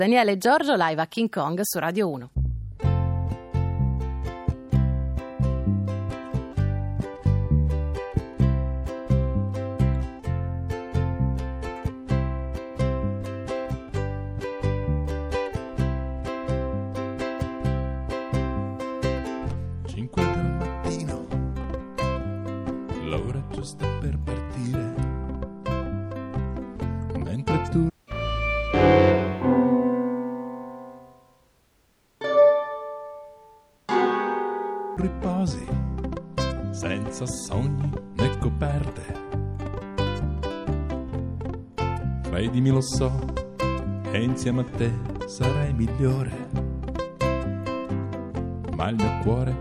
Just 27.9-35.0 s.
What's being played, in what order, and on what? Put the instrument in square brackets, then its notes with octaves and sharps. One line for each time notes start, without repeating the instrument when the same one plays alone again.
[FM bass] A1 [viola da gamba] D5
[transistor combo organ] F#2 [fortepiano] D3 G#4 [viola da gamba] E4 B4 C5
[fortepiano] C3 B3
[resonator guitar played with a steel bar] A4 D5
G#3 B3 F#4 G4 A#4